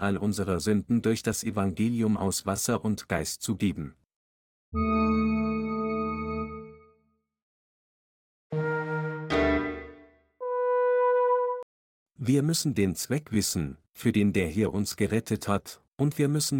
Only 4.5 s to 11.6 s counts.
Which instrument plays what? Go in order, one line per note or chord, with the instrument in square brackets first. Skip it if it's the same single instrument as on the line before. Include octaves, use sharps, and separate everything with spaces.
[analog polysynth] D#2 A3 D#6 C#7
[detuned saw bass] D#3 [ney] A#4
[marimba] D2 D4 A#4 [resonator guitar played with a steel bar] B2 G3 A3 [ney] B4
[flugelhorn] B4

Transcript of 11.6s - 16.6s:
Wir müssen den Zweck wissen, für den der Herr uns gerettet hat, und wir müssen